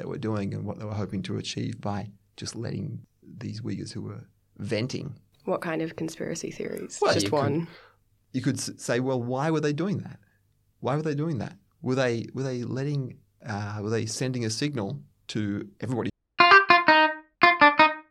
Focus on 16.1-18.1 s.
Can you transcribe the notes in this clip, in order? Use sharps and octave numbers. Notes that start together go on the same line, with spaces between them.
F4
G4
F4
D#4
F4
D4
D#4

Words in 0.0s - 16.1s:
were doing and what they were hoping to achieve by just letting these Uyghurs who were venting. What kind of conspiracy theories? Well, Just you could- one. You could say, well, why were they doing that? Why were they doing that? Were they were they letting uh, were they sending a signal to everybody